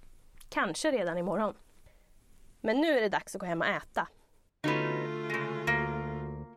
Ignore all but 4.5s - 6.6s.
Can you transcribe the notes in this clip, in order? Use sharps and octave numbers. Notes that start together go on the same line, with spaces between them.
D3 A3 B3 C#4 D#4 F4 F#4
C#3 G#3
D2 A#3